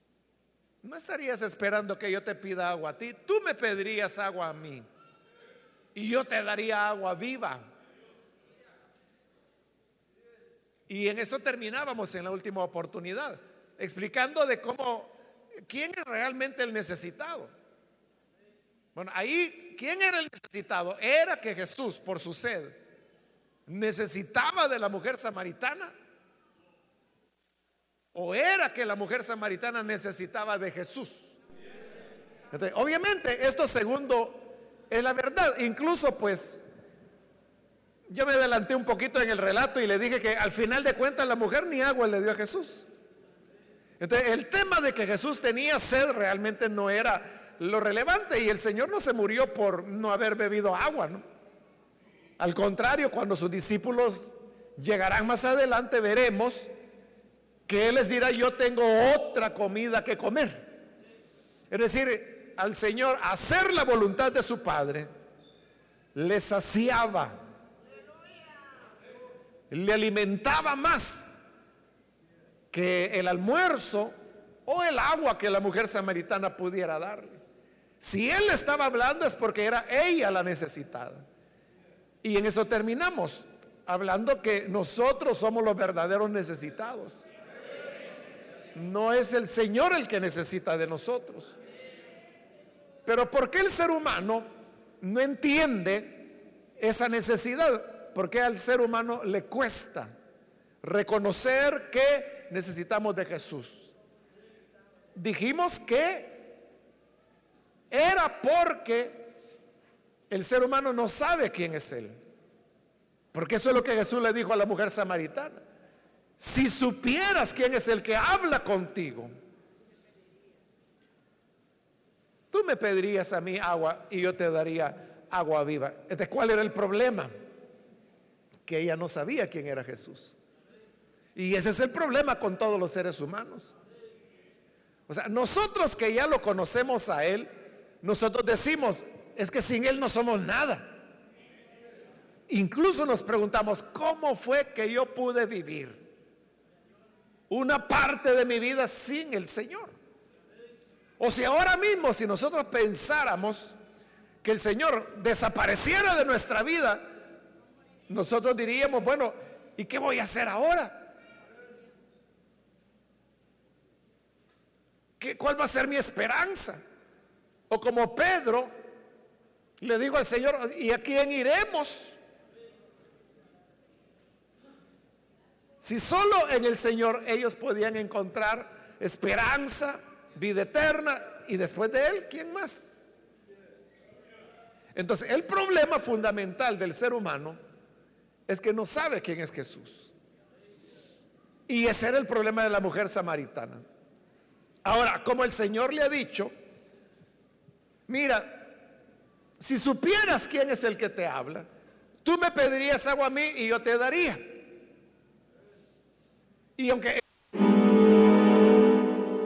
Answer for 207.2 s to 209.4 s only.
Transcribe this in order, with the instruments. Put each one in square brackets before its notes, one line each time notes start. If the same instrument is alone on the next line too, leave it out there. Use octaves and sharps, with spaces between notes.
[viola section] G3 G#3 B3 D#4 G4 A4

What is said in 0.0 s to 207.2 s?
no estarías esperando que yo te pida agua a ti, tú me pedirías agua a mí y yo te daría agua viva. Y en eso terminábamos en la última oportunidad, explicando de cómo, quién es realmente el necesitado. Bueno, ahí, ¿quién era el necesitado? Era que Jesús, por su sed, necesitaba de la mujer samaritana. ¿O era que la mujer samaritana necesitaba de Jesús? obviamente, esto segundo es la verdad. Incluso, pues, yo me adelanté un poquito en el relato y le dije que al final de cuentas la mujer ni agua le dio a Jesús. Entonces, el tema de que Jesús tenía sed realmente no era lo relevante y el Señor no se murió por no haber bebido agua, ¿no? Al contrario, cuando sus discípulos llegarán más adelante, veremos que Él les dirá, yo tengo otra comida que comer. Es decir, al Señor hacer la voluntad de su Padre, le saciaba, le alimentaba más que el almuerzo o el agua que la mujer samaritana pudiera darle. Si él estaba hablando es porque era ella la necesitada. Y en eso terminamos. hablando que nosotros somos los verdaderos necesitados. No es el Señor el que necesita de nosotros. Pero ¿por qué el ser humano no entiende esa necesidad? Porque al ser humano le cuesta reconocer que necesitamos de Jesús. Dijimos que era porque el ser humano no sabe quién es Él. Porque eso es lo que Jesús le dijo a la mujer samaritana. Si supieras quién es el que habla contigo, tú me pedirías a mí agua y yo te daría agua viva. Este, ¿Cuál era el problema? Que ella no sabía quién era Jesús. Y ese es el problema con todos los seres humanos. O sea, nosotros que ya lo conocemos a Él, nosotros decimos, es que sin Él no somos nada. Incluso nos preguntamos, ¿cómo fue que yo pude vivir una parte de mi vida sin el Señor? O si ahora mismo, si nosotros pensáramos que el Señor desapareciera de nuestra vida, nosotros diríamos, bueno, ¿y qué voy a hacer ahora? ¿Qué, ¿Cuál va a ser mi esperanza? O como Pedro le digo al Señor, ¿y a quién iremos? Si solo en el Señor ellos podían encontrar esperanza, vida eterna y después de Él, ¿quién más? Entonces, el problema fundamental del ser humano es que no sabe quién es Jesús. Y ese era el problema de la mujer samaritana. Ahora, como el Señor le ha dicho, mira, si supieras quién es el que te habla, tú me pedirías agua a mí y yo te daría. Y aunque